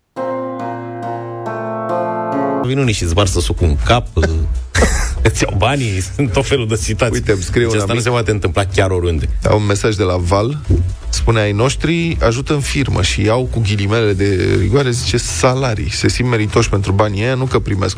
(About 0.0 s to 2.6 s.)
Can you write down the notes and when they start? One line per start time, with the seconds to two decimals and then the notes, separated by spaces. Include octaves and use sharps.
0.16 A#2 C4
0.59 A#2
1.02 A#2
1.46 A3
1.89 F3
2.32 C#3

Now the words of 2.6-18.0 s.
vin unii și îți varsă sucul în cap, uh, îți iau banii, sunt tot felul de situații. Uite, îmi scrie deci un asta nu amic. se poate întâmpla chiar oriunde. Au un mesaj de la Val, spune ai noștri ajută în firmă și iau cu ghilimele de rigoare, zice salarii. Se simt meritoși pentru banii ăia, nu că primesc